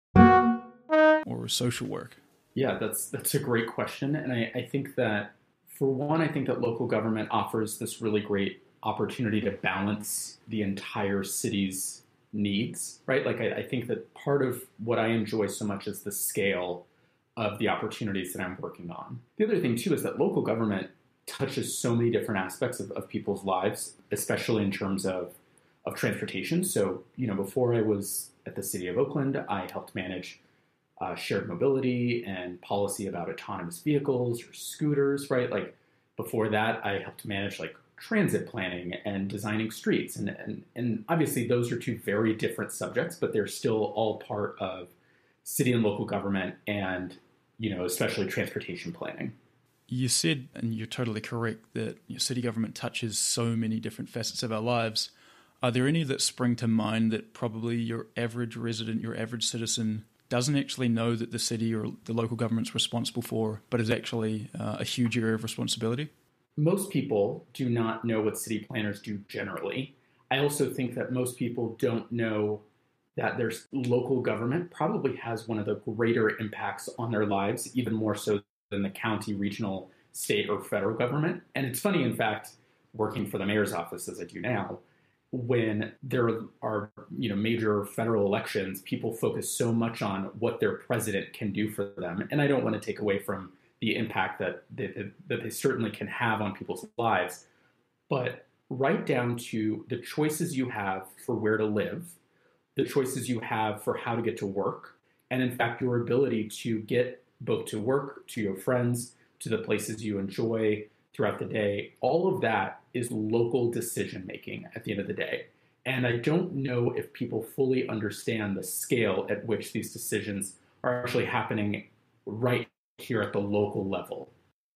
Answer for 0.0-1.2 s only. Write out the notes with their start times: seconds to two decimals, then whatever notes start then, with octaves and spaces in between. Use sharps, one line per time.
0.16 A#3 F#4
0.90 D#4